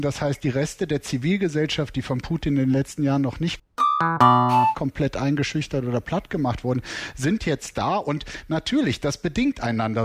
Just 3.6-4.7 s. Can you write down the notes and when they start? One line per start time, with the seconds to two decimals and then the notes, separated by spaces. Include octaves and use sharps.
3.78 D6 D#6
4.01 E3
4.20 B2 D5 D6
4.50 A5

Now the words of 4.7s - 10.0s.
komplett eingeschüchtert oder platt gemacht wurden, sind jetzt da. Und natürlich, das bedingt einander.